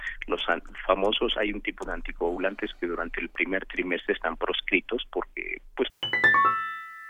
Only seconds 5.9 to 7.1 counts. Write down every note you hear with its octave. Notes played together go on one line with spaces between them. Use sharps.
F#7
B6
A6
C#6
E6